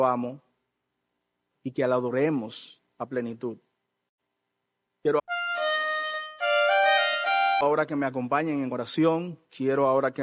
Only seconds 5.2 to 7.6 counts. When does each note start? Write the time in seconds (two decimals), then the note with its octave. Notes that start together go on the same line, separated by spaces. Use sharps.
5.30 F5
5.57 D#5
6.41 D5 F5
6.69 G5
6.84 D#5
6.98 F5
7.25 F5 G5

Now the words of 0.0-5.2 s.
amo y que la adoremos a plenitud. Quiero